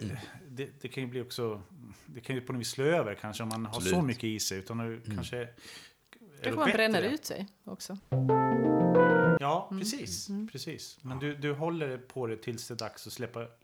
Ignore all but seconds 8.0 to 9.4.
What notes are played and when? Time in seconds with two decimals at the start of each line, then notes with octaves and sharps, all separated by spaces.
8.12 C3
8.29 A4
8.52 A#3
8.64 D#4
8.80 F3
8.95 B4
9.10 A#4
9.24 E3